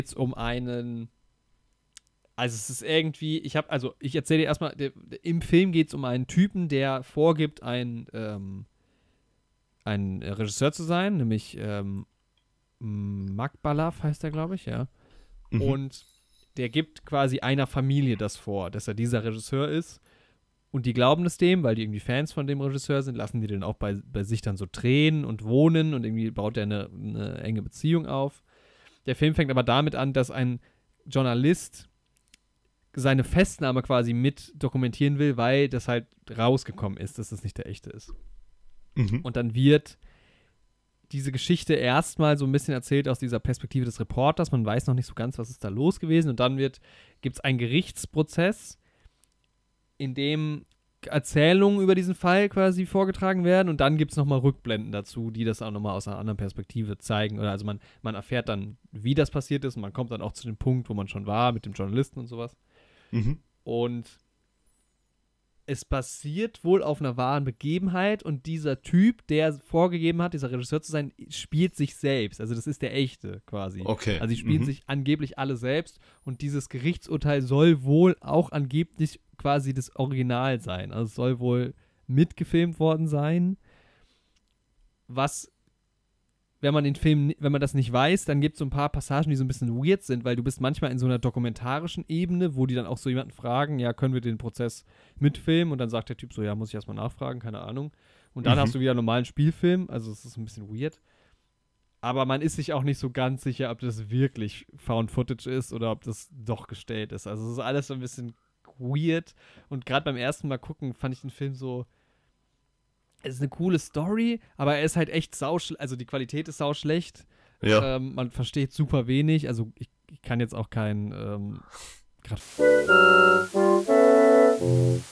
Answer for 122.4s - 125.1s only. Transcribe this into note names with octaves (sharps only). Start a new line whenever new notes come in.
D2 D4 B4
G2 F#3 E6 F6
G3 F4
B3 C#4 A4 B4 E5
F2 B2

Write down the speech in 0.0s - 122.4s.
es um einen. Also es ist irgendwie, ich habe, also ich erzähle dir erstmal, der, im Film geht es um einen Typen, der vorgibt, ein, ähm, ein Regisseur zu sein, nämlich ähm, Makbalaf heißt er, glaube ich, ja. Mhm. Und der gibt quasi einer Familie das vor, dass er dieser Regisseur ist. Und die glauben es dem, weil die irgendwie Fans von dem Regisseur sind, lassen die den auch bei, bei sich dann so drehen und wohnen und irgendwie baut er eine, eine enge Beziehung auf. Der Film fängt aber damit an, dass ein Journalist seine Festnahme quasi mit dokumentieren will, weil das halt rausgekommen ist, dass das nicht der echte ist. Mhm. Und dann wird diese Geschichte erstmal so ein bisschen erzählt aus dieser Perspektive des Reporters. Man weiß noch nicht so ganz, was ist da los gewesen. Und dann wird, gibt es einen Gerichtsprozess, in dem Erzählungen über diesen Fall quasi vorgetragen werden. Und dann gibt es nochmal Rückblenden dazu, die das auch nochmal aus einer anderen Perspektive zeigen. Oder also man, man erfährt dann, wie das passiert ist. Und man kommt dann auch zu dem Punkt, wo man schon war mit dem Journalisten und sowas. Mhm. Und es basiert wohl auf einer wahren Begebenheit und dieser Typ, der vorgegeben hat, dieser Regisseur zu sein, spielt sich selbst. Also das ist der echte quasi. Okay. Also sie spielen Mhm. sich angeblich alle selbst und dieses Gerichtsurteil soll wohl auch angeblich quasi das Original sein. Also es soll wohl mitgefilmt worden sein. Was, wenn man den Film, wenn man das nicht weiß, dann gibt es so ein paar Passagen, die so ein bisschen weird sind, weil du bist manchmal in so einer dokumentarischen Ebene, wo die dann auch so jemanden fragen, ja, können wir den Prozess mitfilmen? Und dann sagt der Typ so, ja, muss ich erstmal nachfragen, keine Ahnung. Und dann Mhm. hast du wieder einen normalen Spielfilm, also es ist ein bisschen weird. Aber man ist sich auch nicht so ganz sicher, ob das wirklich Found Footage ist oder ob das doch gestellt ist. Also es ist alles so ein bisschen weird. Und gerade beim ersten Mal gucken fand ich den Film so. Es ist eine coole Story, aber er ist halt echt sau Also die Qualität ist sau schlecht. Ja. Ähm, man versteht super wenig. Also ich, ich kann jetzt auch kein, ähm, gerade